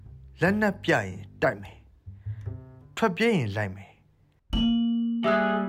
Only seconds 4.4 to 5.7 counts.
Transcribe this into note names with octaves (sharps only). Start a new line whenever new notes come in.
A#3 F#7
G3 G#4 E5 E6 F#6